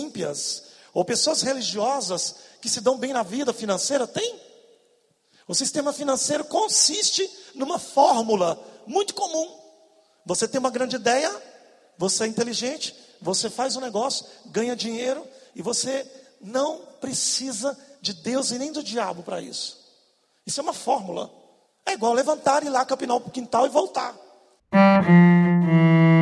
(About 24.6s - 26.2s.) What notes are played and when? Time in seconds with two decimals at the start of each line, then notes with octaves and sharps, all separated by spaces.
24.74 G3
25.03 F3
25.64 E3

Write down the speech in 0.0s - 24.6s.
ímpias ou pessoas religiosas que se dão bem na vida financeira? Tem. O sistema financeiro consiste numa fórmula muito comum. Você tem uma grande ideia, você é inteligente, você faz um negócio, ganha dinheiro e você não precisa de Deus e nem do diabo para isso. Isso é uma fórmula. É igual levantar, ir lá capinar o quintal e voltar.